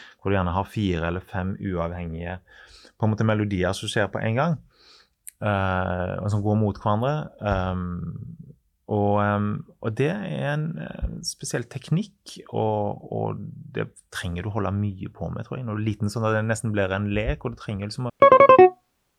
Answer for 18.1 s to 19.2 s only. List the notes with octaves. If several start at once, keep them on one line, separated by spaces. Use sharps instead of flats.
C#5
C5
C#5
C5
F#4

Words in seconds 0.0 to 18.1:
hvor du gjerne har fire eller fem uavhengige på en måte melodier som skjer på en gang, uh, og som går mot hverandre. Um, og, um, og, det er en, en spesiell teknikk, og, og, det trenger du holde mye på med, tror jeg. Når du er liten, sånn at det nesten blir en lek, og du trenger liksom